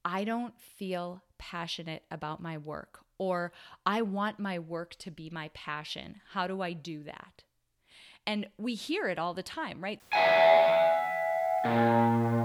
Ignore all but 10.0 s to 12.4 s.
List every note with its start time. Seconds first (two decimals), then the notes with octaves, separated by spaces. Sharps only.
10.13 E5 F#5 G#5
11.65 A#2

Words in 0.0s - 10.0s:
I don't feel passionate about my work, or I want my work to be my passion. How do I do that? And we hear it all the time, right?